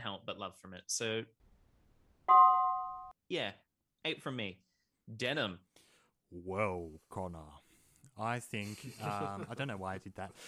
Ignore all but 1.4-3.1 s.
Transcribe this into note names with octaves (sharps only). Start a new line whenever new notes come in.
F#5 C6 D#6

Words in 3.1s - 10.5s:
yeah, eight from me. Denham. Whoa, Connor. I think um, I don't know why I did that.